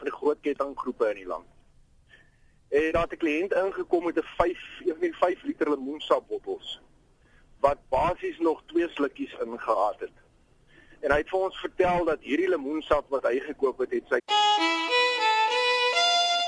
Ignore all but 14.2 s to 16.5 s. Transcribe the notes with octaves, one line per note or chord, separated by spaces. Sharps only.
G#4
E4
B4
A4
B4
F5